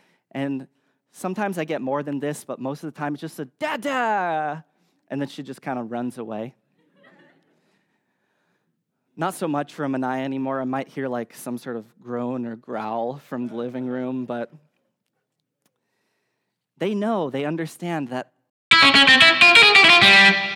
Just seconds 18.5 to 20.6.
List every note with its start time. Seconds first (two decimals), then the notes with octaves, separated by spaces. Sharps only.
18.73 E4
18.82 C#4
18.95 C#4
19.08 C4
19.22 E4
19.42 F4
19.56 A#4
19.63 G#4
19.76 G4
19.85 E4
19.90 F4
20.02 G3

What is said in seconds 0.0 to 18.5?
And sometimes I get more than this, but most of the time it's just a da da. And then she just kind of runs away. Not so much from Anaya anymore. I might hear like some sort of groan or growl from the living room, but they know, they understand that